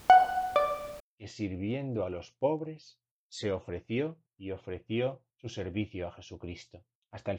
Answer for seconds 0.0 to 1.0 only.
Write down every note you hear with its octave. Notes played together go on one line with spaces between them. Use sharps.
F#5
D5